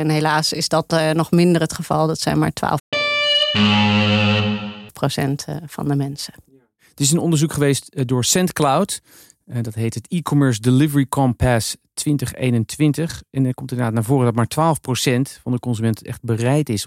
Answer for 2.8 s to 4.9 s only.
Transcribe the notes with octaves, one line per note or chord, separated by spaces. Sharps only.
D5
G#2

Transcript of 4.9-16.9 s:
12% uh, van de mensen. Het is een onderzoek geweest door SendCloud. dat heet het E-Commerce Delivery Compass 2021. En er komt inderdaad naar voren dat maar 12% van de consumenten echt bereid is